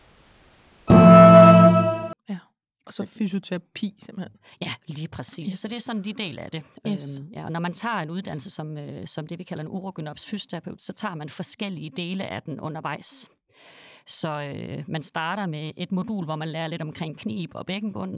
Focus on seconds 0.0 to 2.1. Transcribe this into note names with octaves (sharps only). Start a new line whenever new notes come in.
A2 F3 A3 E4 E6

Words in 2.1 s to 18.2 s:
Ja. Og så fysioterapi simpelthen. Ja, lige præcis. Yes. Så det er sådan de del af det. Yes. Øhm, ja, og når man tager en uddannelse som, øh, som det, vi kalder en urogynops fysioterapeut, så tager man forskellige dele af den undervejs. Så øh, man starter med et modul, hvor man lærer lidt omkring knib og bækkenbunden,